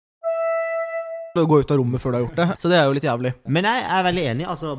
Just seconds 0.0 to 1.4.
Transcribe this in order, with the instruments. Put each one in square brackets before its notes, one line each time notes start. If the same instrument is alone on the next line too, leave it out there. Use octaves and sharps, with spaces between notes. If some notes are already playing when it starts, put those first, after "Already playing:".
[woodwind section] E5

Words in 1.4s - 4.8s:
til å gå ut av rommet før du har gjort det, så det er jo litt jævlig. Men jeg er veldig enig. altså